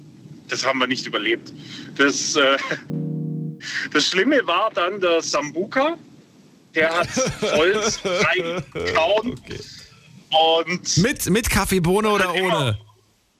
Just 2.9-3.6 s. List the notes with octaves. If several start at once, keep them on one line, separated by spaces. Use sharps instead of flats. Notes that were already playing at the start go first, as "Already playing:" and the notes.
Already playing: D#3 F#3 A#3 C#4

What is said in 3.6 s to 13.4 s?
das Schlimme war dann der Sambuka. Der hat Holz reingekauen. Und mit, mit Kaffeebohne oder ohne?